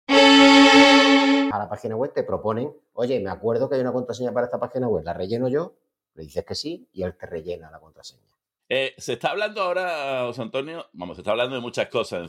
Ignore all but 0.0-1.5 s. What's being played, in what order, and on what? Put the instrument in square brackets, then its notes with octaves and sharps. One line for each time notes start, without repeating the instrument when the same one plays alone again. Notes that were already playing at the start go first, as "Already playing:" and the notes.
[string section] C#4 A4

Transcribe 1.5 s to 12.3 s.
a la página web, te proponen, oye, me acuerdo que hay una contraseña para esta página web, ¿la relleno yo? Le dices que sí y él te rellena la contraseña. Eh, se está hablando ahora, José Antonio, vamos, se está hablando de muchas cosas en